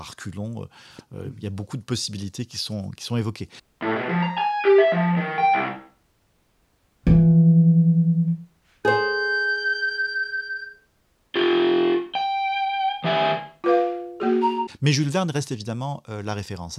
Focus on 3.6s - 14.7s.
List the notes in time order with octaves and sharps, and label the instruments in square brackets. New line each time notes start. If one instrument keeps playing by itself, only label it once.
[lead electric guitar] A2
B2
F3
A#5
G#5
G4
E5
F3
D#3
G5
C2
[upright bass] E3 F3
[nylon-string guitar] G#4 C5 [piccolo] G6
[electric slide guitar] F4 G4
G5
D#3 G4 E5 G#5
[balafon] F4 B4 F5
A#3 F#4 G#4
[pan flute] A#5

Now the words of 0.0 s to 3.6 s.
reculant. Euh, euh, il y a beaucoup de possibilités qui sont, qui sont évoquées.